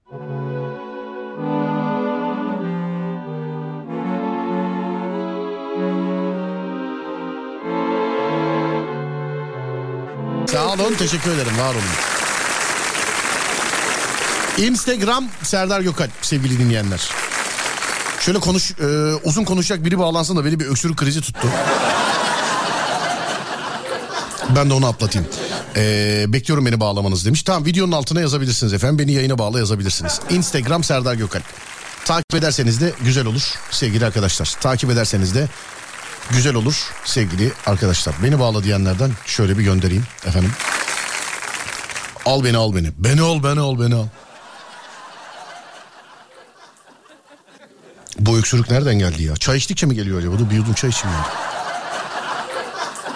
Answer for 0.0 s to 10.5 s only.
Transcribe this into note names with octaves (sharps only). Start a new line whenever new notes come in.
C#3 A3 C#4 F#4 B4
D3
C#3
D#3 G#3 B3 D4
F3
F#3
F#3
F3 B3 D4 G4
D#3
E3 A#3 C#4 F4 A4
F#3
G3
F#3
F#3
C#4 E4 G#4
F#3
C4 D#4 G4 A#4
F3
F3 A#3 C#4 E4 A4 C5
F#3
D3
D#3
D3 C#4 F#4 A4 C5
C3
D3
C#3 E3 A3 C4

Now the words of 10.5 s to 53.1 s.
Sağ olun teşekkür ederim var olun. Instagram Serdar Gökalp sevgili dinleyenler. Şöyle konuş e, uzun konuşacak biri bağlansın da beni bir öksürük krizi tuttu. Ben de onu atlatayım. E, bekliyorum beni bağlamanız demiş. Tamam videonun altına yazabilirsiniz efendim. Beni yayına bağla yazabilirsiniz. Instagram Serdar Gökalp. Takip ederseniz de güzel olur sevgili arkadaşlar. Takip ederseniz de güzel olur sevgili arkadaşlar. Beni bağla diyenlerden şöyle bir göndereyim efendim. Al beni al beni. Beni al beni al beni al. Bu öksürük nereden geldi ya? Çay içtikçe mi geliyor acaba? Dur bir yudum çay içeyim ya.